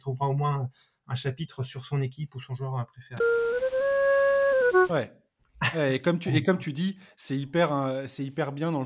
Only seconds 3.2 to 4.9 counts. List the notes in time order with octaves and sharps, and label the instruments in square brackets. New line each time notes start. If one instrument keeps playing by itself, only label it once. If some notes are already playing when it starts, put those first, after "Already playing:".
Already playing: [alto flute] A#4
B4
C5
C5
C#5
C5
B4
F#4